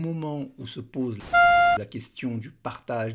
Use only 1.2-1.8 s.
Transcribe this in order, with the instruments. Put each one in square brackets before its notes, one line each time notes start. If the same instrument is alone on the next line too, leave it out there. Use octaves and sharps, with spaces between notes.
[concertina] F5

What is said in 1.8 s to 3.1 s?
la question du partage